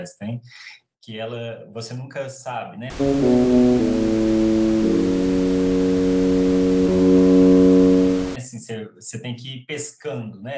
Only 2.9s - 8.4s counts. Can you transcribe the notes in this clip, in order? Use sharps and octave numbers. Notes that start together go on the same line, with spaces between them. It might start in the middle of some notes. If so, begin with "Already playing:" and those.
C#3
C#3
B2
B2
A2
F#2
F#2